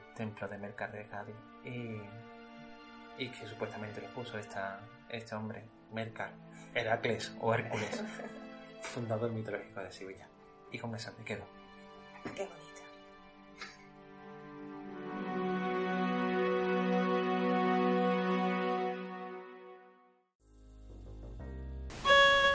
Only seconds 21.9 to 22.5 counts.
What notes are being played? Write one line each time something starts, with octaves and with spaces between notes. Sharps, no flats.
C#5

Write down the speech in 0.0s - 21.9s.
templo de Mercar de Cádiz y, y que supuestamente lo puso esta, este hombre, Mercar, Heracles o Hércules, fundador mitológico de Sevilla. Y con eso me quedo. Qué bonito.